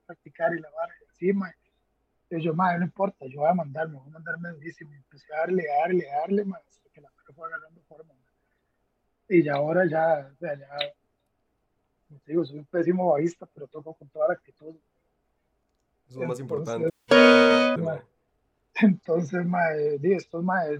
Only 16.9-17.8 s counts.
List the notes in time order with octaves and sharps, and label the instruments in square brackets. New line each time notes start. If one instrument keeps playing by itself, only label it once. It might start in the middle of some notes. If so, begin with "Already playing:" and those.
[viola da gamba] B3 B4 D#5 [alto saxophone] A#4 [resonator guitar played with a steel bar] C#5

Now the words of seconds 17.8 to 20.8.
madre. Entonces, mae, di, estos mae,